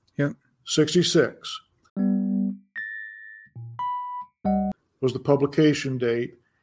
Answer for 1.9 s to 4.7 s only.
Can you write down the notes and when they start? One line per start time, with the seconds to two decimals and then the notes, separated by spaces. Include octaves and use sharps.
1.97 G3 B3
2.76 A6 A#6
3.56 A#2
3.79 B5
4.45 D2 G3 D#5 F#5